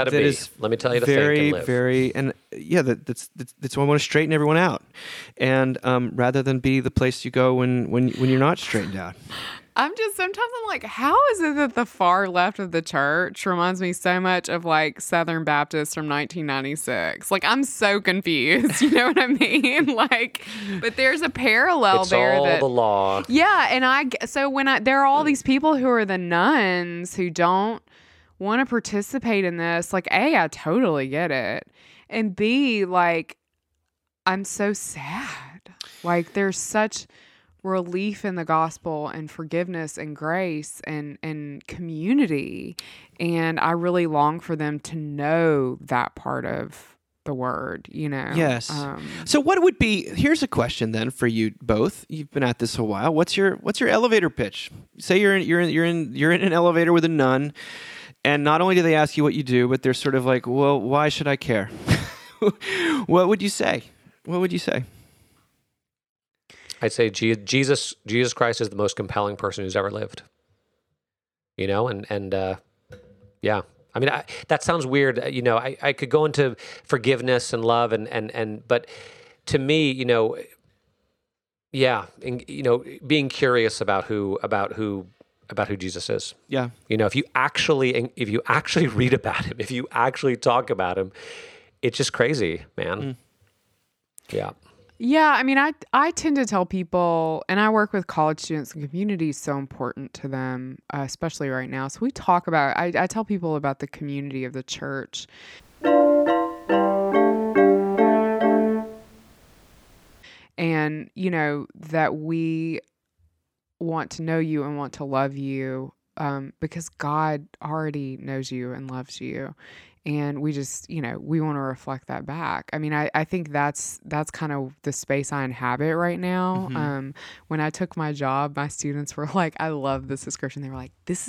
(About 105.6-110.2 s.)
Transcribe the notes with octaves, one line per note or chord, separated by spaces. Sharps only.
D4 E4 F4 B4 D5 F5 C6
E4 B4 D5 F5 C6
G3 E4 B4 D5 F5 C6
A3 D4 G4 D5 F5
G3 D4 G4 D5 F5
A3 D4 G4 D5 F5
A3 D4 G4 D5 F5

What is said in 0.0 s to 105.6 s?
how to be. is Let me tell you to very think and live. very and yeah that, that's, that's that's why I want to straighten everyone out, and um, rather than be the place you go when when when you're not straightened out. I'm just sometimes I'm like, how is it that the far left of the church reminds me so much of like Southern Baptists from 1996? Like I'm so confused. You know what I mean? Like, but there's a parallel it's there all that the law. yeah, and I so when I there are all these people who are the nones who don't want to participate in this. Like, a, I totally get it, and b, like, I'm so sad. Like, there's such relief in the gospel and forgiveness and grace and and community, and I really long for them to know that part of the word. You know. Yes. Um, So what would be here's a question then for you both. You've been at this a while. What's your what's your elevator pitch? Say you're in you're in you're in you're in an elevator with a none, and not only do they ask you what you do, but they're sort of like, well, why should I care? what would you say? What would you say? I'd say Jesus Jesus Christ is the most compelling person who's ever lived. You know, and and uh, yeah, I mean I, that sounds weird. You know, I, I could go into forgiveness and love and and and but to me, you know, yeah, and, you know, being curious about who about who about who Jesus is. Yeah. You know, if you actually if you actually read about him, if you actually talk about him, it's just crazy, man. Yeah. Yeah, I mean, I I tend to tell people, and I work with college students, and community is so important to them, uh, especially right now. So we talk about. I, I tell people about the community of the church,